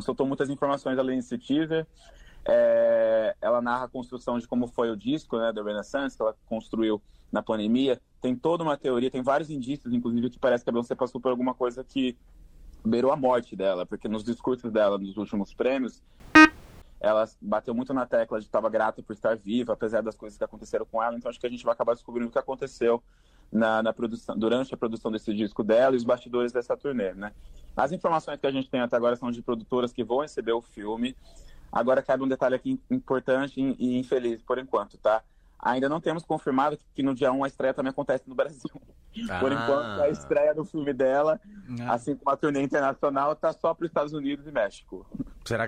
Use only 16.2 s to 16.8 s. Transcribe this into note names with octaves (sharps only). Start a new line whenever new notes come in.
D#4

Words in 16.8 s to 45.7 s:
ela bateu muito na tecla de estava grata por estar viva, apesar das coisas que aconteceram com ela, então acho que a gente vai acabar descobrindo o que aconteceu na, na produção, durante a produção desse disco dela e os bastidores dessa turnê, né? As informações que a gente tem até agora são de produtoras que vão receber o filme. Agora cabe um detalhe aqui importante e infeliz por enquanto, tá? Ainda não temos confirmado que no dia 1 a estreia também acontece no Brasil. Ah. Por enquanto, a estreia do filme dela, ah. assim como a turnê internacional, tá só para os Estados Unidos e México. Será